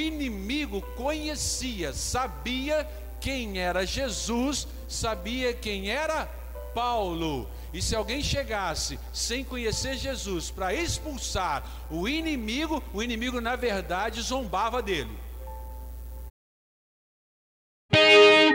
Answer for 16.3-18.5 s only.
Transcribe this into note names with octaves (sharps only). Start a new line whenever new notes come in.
D#4 G#4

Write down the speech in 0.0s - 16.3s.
inimigo conhecia, sabia quem era Jesus, sabia quem era Paulo. E se alguém chegasse sem conhecer Jesus para expulsar o inimigo, o inimigo na verdade zombava dele.